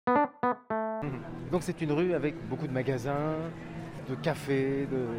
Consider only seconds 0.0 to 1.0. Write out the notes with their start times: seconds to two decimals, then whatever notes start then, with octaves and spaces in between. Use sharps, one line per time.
0.07 B3
0.16 D4
0.43 B3
0.70 A3